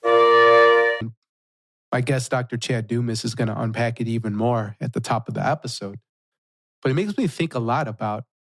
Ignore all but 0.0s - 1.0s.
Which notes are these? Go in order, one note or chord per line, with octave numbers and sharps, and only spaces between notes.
F4 A#4 D5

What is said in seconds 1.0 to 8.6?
And my guest, Dr. Chad Dumas, is going to unpack it even more at the top of the episode. But it makes me think a lot about